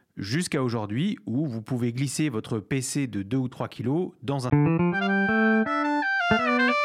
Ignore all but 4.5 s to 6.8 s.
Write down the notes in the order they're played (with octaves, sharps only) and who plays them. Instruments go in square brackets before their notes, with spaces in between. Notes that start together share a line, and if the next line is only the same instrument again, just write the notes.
[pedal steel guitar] D3
E3
F3
[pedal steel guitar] G3 [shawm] G5
[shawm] F5
G5
[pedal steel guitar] A3
[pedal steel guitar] D4 [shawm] E5
[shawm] A5
G5
F5
[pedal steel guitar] A3
[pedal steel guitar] B3 [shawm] E5
[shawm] D5
C5
D5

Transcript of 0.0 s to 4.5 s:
jusqu'à aujourd'hui où vous pouvez glisser votre PC de 2 ou 3 kg dans un